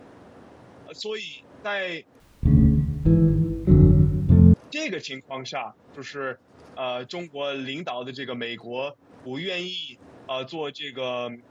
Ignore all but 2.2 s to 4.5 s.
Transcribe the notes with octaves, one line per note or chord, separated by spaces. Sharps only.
E1 D2 C#3
G#1 G#2 E3
G1 F2 D3 F#3
F2 C3 F3 A3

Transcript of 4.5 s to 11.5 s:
这个情况下，就是呃中国领导的这个美国不愿意呃做这个